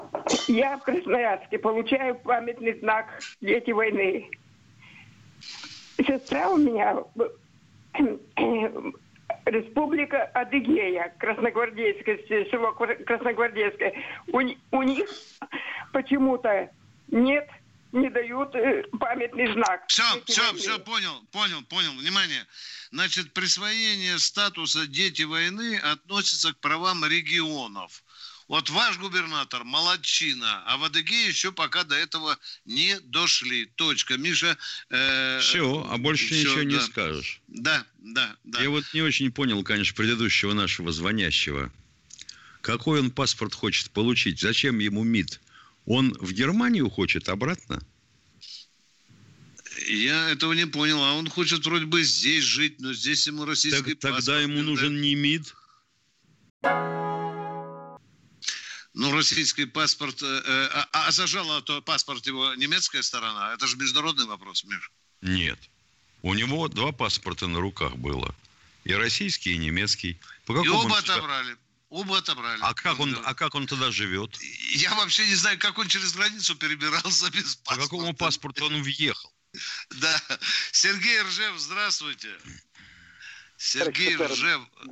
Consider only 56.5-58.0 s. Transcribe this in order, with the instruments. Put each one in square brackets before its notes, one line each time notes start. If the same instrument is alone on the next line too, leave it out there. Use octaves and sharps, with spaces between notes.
[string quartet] E3 G#4 [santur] B3 C#4 [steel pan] C#5 F5 F#5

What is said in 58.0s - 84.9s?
Ну, российский паспорт... э, э, а, а зажала то паспорт его немецкая сторона. Это же международный вопрос, Миш. Нет. У него два паспорта на руках было. И российский, и немецкий. По И оба он отобрали. Оба отобрали. А как он, а как он тогда живет? Я вообще не знаю, как он через границу перебирался без По паспорта. какому паспорту он въехал? Да. Сергей Ржев, здравствуйте. Сергей Ржев.